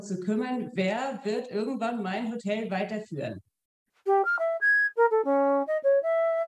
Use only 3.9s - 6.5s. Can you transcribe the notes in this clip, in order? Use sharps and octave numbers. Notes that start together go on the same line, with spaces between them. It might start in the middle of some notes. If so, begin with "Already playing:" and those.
G4
F6
E5
G#6
A#4
A4
C#4
D#5
C#5
E5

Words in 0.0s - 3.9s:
zu kümmern, wer wird irgendwann mein Hotel weiterführen.